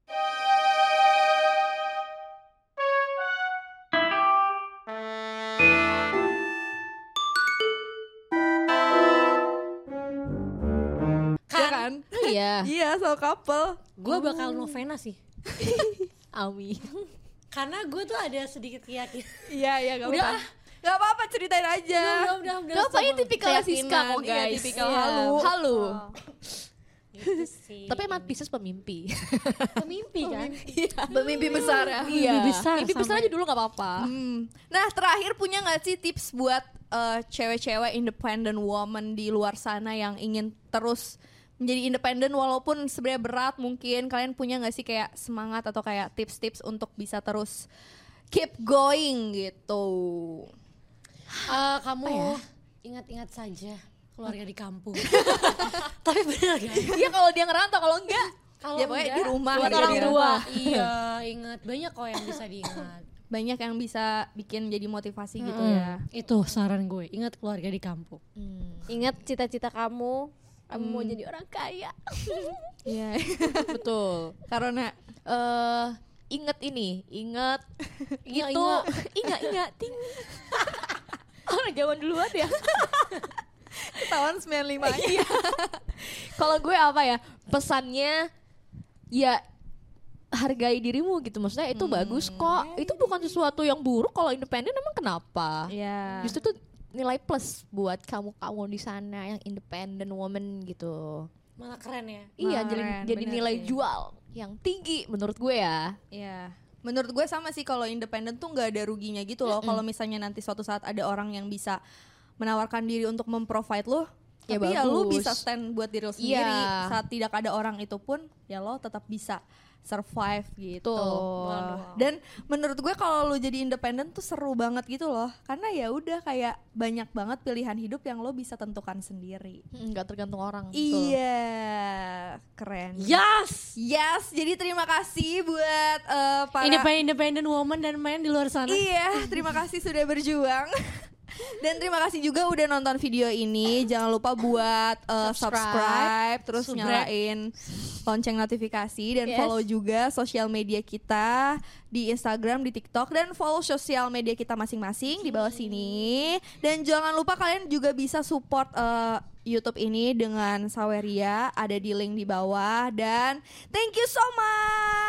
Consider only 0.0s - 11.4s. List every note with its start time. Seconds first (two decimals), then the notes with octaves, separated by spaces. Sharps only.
0.12 D#5 G5
2.79 C#5
3.18 F#5
3.93 E4
4.11 G4
4.89 A3
5.59 E2 D4 D#7
6.12 E4 F4 G4 A5
7.16 D6
7.36 F#6
7.47 C#7
7.60 A4
8.32 E4 D#5 G5 B5
8.68 C4 E4 E5 A5 G6
8.90 F4 B4 D#5
9.87 C#4
10.26 G1
10.58 D2
10.98 D#3